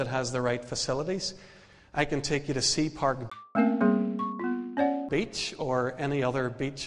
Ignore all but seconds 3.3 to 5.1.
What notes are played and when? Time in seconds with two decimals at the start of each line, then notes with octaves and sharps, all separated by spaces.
3.31 D6
3.55 A3 A#3 C4 C#4 A#4 F5
3.81 G3 A#3 C4 G#4
4.19 C#6
4.39 B3 F4
4.77 C#4 C#5 D5 F#5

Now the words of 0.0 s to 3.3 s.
that has the right facilities. I can take you to Sea Park